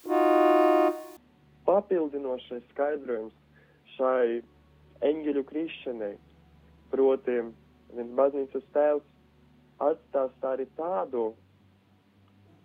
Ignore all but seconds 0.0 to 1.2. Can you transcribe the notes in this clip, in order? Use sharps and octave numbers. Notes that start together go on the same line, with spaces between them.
D#4 F4 F#4